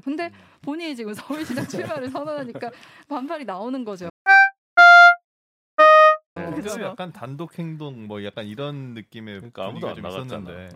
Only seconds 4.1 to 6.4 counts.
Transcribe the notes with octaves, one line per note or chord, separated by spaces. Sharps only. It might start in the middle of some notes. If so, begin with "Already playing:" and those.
G5
F5
D#5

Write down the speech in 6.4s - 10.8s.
네. 그래서 약간 단독 행동 뭐 약간 이런 느낌의 그러니까 아무도 안 나갔는데.